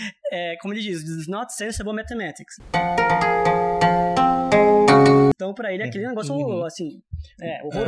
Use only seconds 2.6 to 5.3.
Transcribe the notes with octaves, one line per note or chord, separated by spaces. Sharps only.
F3 F#5
A#4
F3
G#4
F3
F3
C4
G#3
C#3 F#4
F#4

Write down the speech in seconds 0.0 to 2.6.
É, como ele diz, it's not sensible mathematics.